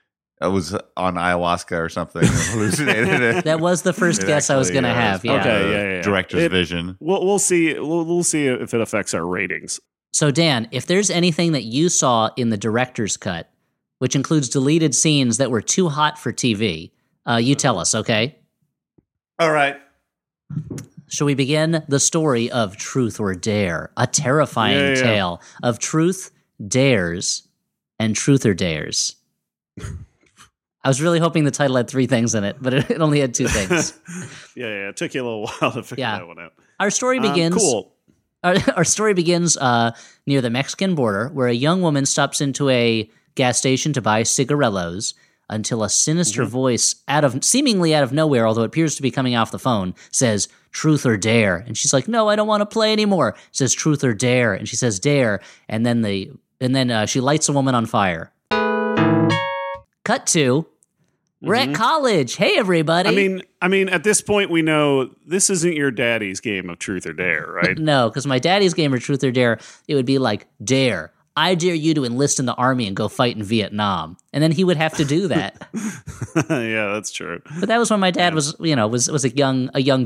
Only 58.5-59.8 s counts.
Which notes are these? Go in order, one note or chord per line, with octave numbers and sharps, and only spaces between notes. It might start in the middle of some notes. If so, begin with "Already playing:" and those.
A3 G#4 B4
A2 D#3 E3 E4
C#5 A#5 C#6